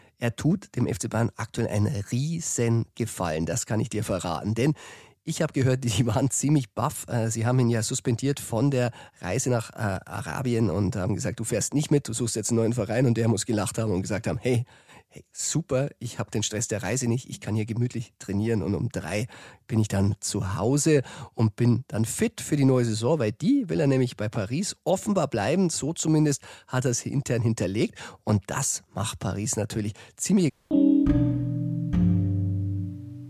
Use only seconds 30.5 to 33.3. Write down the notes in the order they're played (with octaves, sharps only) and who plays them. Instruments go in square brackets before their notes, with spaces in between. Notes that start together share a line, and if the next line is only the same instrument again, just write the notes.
[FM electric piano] G3 C#4 D#4
[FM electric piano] B2 D4 [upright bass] D3 E3
[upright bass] G2 F3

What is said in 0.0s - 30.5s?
er tut dem FC Bayern aktuell einen riesen Gefallen. Das kann ich dir verraten. Denn ich habe gehört, die waren ziemlich baff. Äh, sie haben ihn ja suspendiert von der Reise nach äh, Arabien und haben gesagt, du fährst nicht mit, du suchst jetzt einen neuen Verein und der muss gelacht haben und gesagt haben, hey, hey, super, ich habe den Stress der Reise nicht, ich kann hier gemütlich trainieren und um drei bin ich dann zu Hause und bin dann fit für die neue Saison, weil die will er nämlich bei Paris offenbar bleiben, so zumindest hat er es intern hinterlegt und das macht Paris natürlich ziemliche